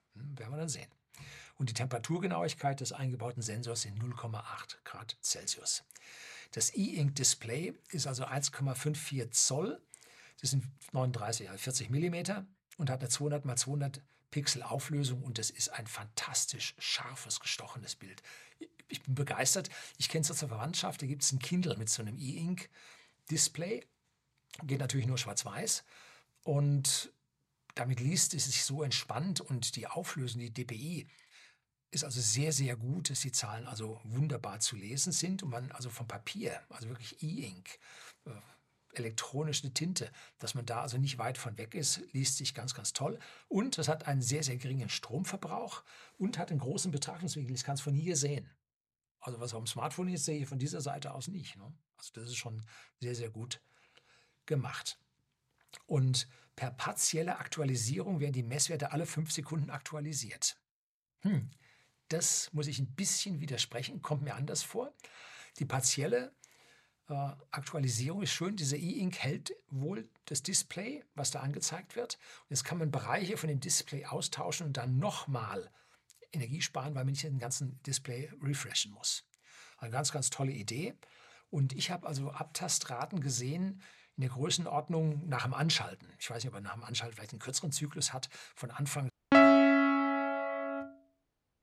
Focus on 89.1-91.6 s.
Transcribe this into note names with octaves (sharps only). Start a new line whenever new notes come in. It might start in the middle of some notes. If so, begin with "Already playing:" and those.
C#4 E5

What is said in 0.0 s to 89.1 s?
Hm, werden wir dann sehen. Und die Temperaturgenauigkeit des eingebauten Sensors sind 0,8 Grad Celsius. Das E-Ink-Display ist also 1,54 Zoll. Das sind 39, also 40 Millimeter und hat eine 200 x 200 Pixel Auflösung und das ist ein fantastisch scharfes, gestochenes Bild. Ich bin begeistert. Ich kenne es aus der Verwandtschaft, da gibt es ein Kindle mit so einem E-Ink-Display. Geht natürlich nur schwarz-weiß und damit liest es sich so entspannt und die Auflösung, die DPI, ist also sehr, sehr gut, dass die Zahlen also wunderbar zu lesen sind und man also vom Papier, also wirklich E-Ink, äh, elektronische Tinte, dass man da also nicht weit von weg ist, liest sich ganz, ganz toll. Und es hat einen sehr, sehr geringen Stromverbrauch und hat einen großen Betrachtungswinkel. Ich kann es von hier sehen. Also was auf dem Smartphone ist, sehe ich von dieser Seite aus nicht. Ne? Also das ist schon sehr, sehr gut gemacht. Und per partielle Aktualisierung werden die Messwerte alle fünf Sekunden aktualisiert. Hm, das muss ich ein bisschen widersprechen, kommt mir anders vor. Die partielle äh, Aktualisierung ist schön. Dieser E-Ink hält wohl das Display, was da angezeigt wird. Und jetzt kann man Bereiche von dem Display austauschen und dann nochmal Energie sparen, weil man nicht den ganzen Display refreshen muss. Eine ganz, ganz tolle Idee. Und ich habe also Abtastraten gesehen in der Größenordnung nach dem Anschalten. Ich weiß nicht, ob er nach dem Anschalten vielleicht einen kürzeren Zyklus hat, von Anfang